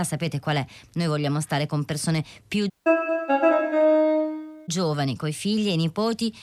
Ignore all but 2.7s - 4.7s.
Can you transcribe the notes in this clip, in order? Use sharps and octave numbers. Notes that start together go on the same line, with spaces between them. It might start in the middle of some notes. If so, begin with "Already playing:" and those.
E4
E4
C#4
E4
D#4
D#4